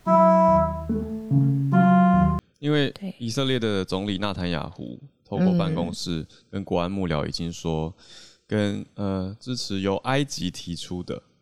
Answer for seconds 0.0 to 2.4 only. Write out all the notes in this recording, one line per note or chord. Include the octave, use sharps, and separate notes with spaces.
F#3 E4
D#2
A3
C#3
F#3 F4
D#2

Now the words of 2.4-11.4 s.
因为以色列的总理纳坦雅胡透过办公室跟国安幕僚已经说，跟呃支持由埃及提出的